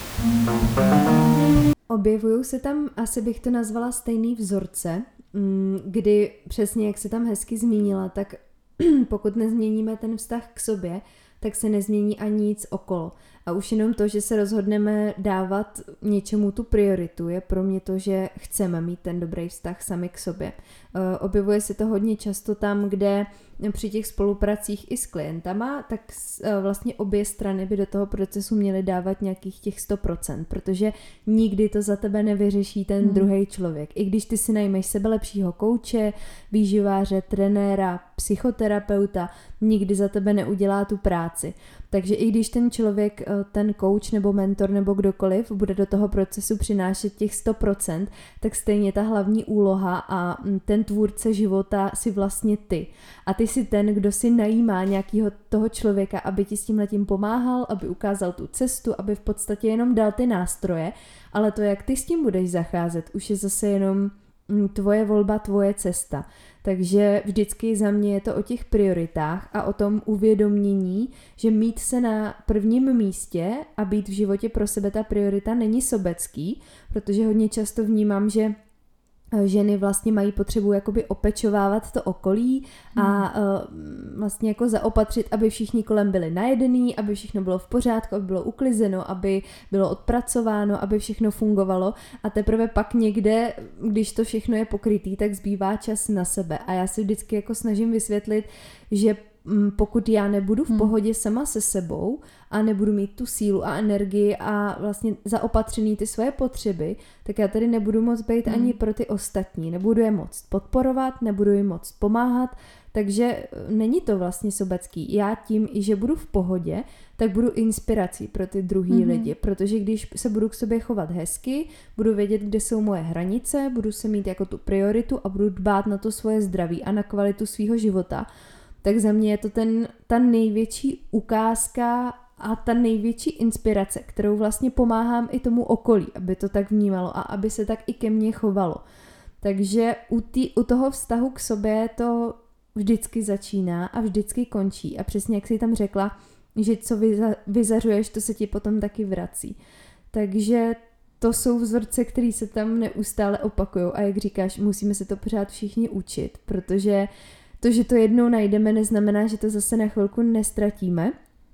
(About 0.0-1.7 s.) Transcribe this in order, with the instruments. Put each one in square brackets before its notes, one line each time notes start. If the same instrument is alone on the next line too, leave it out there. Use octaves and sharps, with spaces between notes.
[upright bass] A2 [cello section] A#3
[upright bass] A#2 [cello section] A3
[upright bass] A#2
[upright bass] C3 [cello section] G3
[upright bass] D3
[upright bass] D#3 [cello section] A#3
[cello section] D4
[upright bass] C3